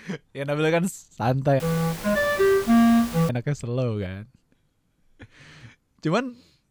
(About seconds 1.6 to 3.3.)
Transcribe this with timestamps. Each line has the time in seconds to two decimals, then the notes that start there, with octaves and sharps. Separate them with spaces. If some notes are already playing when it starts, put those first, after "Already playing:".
1.61 E3
2.03 G#3
2.16 D5
2.38 G4
2.67 A#3
3.14 E3